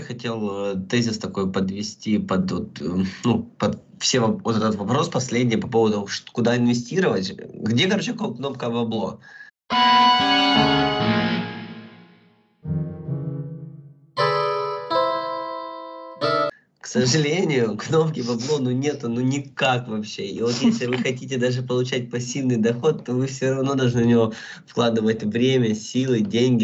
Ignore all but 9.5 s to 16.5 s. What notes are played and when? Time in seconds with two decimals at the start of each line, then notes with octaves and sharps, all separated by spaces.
9.72 A#3 B3 F#5 B5
10.20 G3 C#4
10.55 F1 D2 G#3 A4
11.00 A2 F3 A#3
12.64 F2 D#3
13.06 C#3 E3
14.17 G#4 A4 B4 D5 B5 C6
14.91 E4 C5
16.21 D4 D#4 A4 A#4 E5